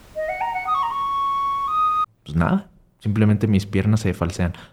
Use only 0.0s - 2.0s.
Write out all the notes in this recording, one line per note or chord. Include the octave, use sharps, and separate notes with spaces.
D#5
F#5
A#5
F#5
D#6
C#6
A#5
C#6
D#6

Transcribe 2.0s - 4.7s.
Pues nada, simplemente mis piernas se falsean.